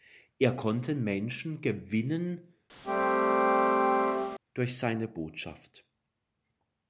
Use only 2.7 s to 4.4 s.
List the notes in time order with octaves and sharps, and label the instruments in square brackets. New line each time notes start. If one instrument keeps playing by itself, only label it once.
[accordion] G3 A3 C4 G4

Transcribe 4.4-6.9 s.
durch seine Botschaft.